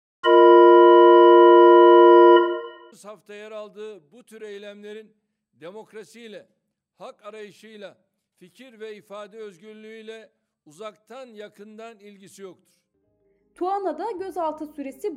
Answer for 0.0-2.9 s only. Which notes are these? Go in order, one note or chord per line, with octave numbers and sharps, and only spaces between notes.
F4 A#4 D#5 B5